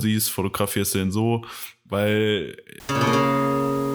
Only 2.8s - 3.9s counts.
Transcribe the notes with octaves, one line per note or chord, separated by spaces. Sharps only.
C#3
A#2
B2
A#3
C#3